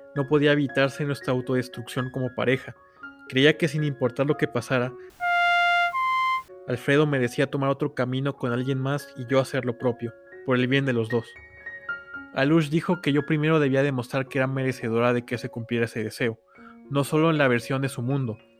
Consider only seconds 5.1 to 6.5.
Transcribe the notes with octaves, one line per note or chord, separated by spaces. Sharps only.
F5
C6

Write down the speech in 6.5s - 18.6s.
Alfredo merecía tomar otro camino con alguien más y yo hacer lo propio, por el bien de los dos. Alush dijo que yo primero debía demostrar que era merecedora de que se cumpliera ese deseo, no solo en la versión de su mundo,